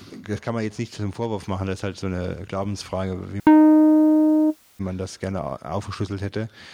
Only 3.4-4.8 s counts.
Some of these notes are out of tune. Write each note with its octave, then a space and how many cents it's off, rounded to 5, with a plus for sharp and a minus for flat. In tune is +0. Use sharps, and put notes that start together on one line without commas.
D#4 -15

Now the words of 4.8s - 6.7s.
man das gerne au- aufgeschlüsselt hätte.